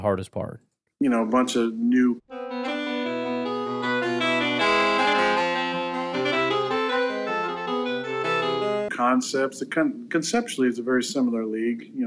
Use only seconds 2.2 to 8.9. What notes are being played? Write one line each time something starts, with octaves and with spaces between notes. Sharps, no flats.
B3 C4
B3
C4
B3 D4
B3
B2 E4
B3
B2 G#4
B2
B2 B4
B2 F4
B2 E4
B3 D4
G#3 E4
C4
G#3 C4
D4
F3 C4
F3
C4
F3
C4
C3 D4
D4
C3 E4
C4 G#4
G#4
C4 A4
C4 B4
G#3 B4
F3 A4
F4
C4 G#4
A4
B3 G#4
C3 B4
C3 A4
E3 A4
C3 G#4
G#3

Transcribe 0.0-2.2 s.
hardest part. You know, a bunch of new